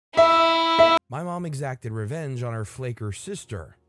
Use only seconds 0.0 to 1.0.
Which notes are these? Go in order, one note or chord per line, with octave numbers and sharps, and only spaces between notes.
E4 E5
E5